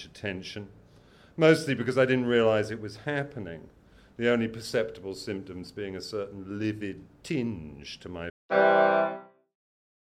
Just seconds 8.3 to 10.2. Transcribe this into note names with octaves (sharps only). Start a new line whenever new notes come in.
C3 E3 G3